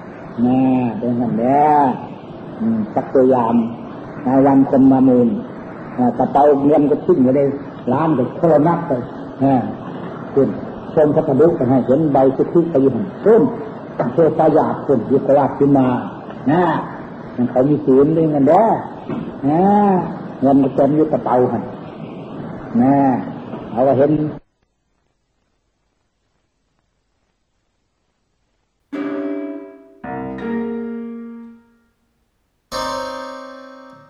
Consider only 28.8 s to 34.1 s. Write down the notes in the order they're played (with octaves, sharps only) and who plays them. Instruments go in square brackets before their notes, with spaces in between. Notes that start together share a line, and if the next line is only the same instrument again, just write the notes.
[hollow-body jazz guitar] C#4 D4 E4 G4 C#5
[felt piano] C2
A#3 G#4 A#4 A#6
[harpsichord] C4 D#4 C#5 D5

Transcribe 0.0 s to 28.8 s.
นะเป็นอย่างนี้สักตัวยามในวันคนมามูลตะเตาเงินก็ทิ้งอยู่ในร้านก็โทรนักไปคุณชมพระธดุกันให้เห็นใบสุทธิไปอยู่หันต้นเพื่อประหยัดคุณยุคราชขึ้นมานะมันเขามีศีลด้วยเงินเด้อนะเงินมันเต็มอยู่กระเป๋าหันนะเอาเห็น